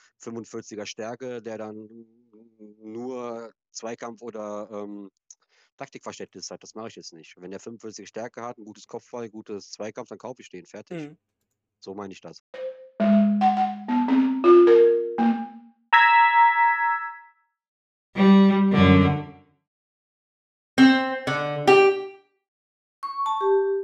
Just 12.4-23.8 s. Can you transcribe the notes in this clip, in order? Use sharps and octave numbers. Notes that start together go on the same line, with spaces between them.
C5
G#3
F#5
F#5
B3
C4
F4
A#4
A#3
A#5 E6 G#6 B6
G3
F#2 D3
C4
D3
G4
C#6
A5
G4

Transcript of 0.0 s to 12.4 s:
45er Stärke, der dann nur Zweikampf oder ähm, Taktikverständnis hat. Das mache ich jetzt nicht. Wenn der 45 Stärke hat, ein gutes Kopfball, gutes Zweikampf, dann kaufe ich den. Fertig. Mhm. So meine ich das.